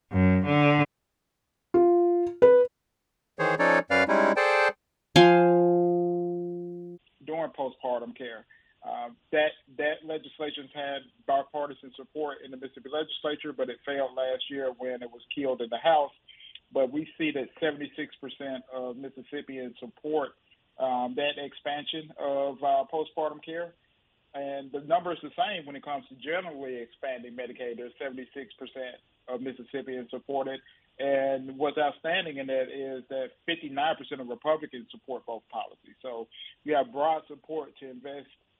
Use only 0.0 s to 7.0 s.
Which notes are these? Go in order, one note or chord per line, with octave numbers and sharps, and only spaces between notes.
F#2
D3
F4
B4
D#3 E3 G#4 C5 C#5
F3 C#4 D#4 A4 C#5 D5
F#2 C#4 B4 D5 F5 F6
G3 G#3 C#4 D#4 E4
G#4 A4 C5 D5 G5 A5
F3 C5 F5 G#5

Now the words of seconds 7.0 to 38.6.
during postpartum care. Uh, that that legislation's had bipartisan support in the Mississippi legislature, but it failed last year when it was killed in the House. But we see that 76% of Mississippians support um, that expansion of uh, postpartum care. And the number is the same when it comes to generally expanding Medicaid. There's 76% of Mississippians support it. And what's outstanding in that is that 59% of Republicans support both policies. So you have broad support to invest